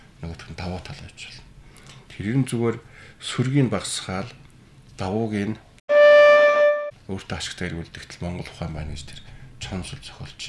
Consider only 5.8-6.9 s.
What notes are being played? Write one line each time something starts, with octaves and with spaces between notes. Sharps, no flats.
D5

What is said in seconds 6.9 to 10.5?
өөртөө ашигтай хэрэгүүлдэгтэл Монгол ухаан байна гэж тэр чонсол зохиолч